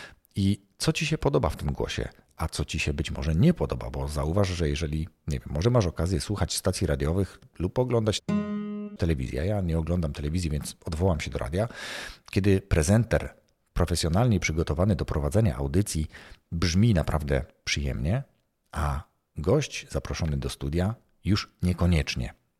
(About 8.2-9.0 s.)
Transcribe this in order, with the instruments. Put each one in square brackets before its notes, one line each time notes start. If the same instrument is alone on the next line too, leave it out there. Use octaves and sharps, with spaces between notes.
[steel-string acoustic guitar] G#3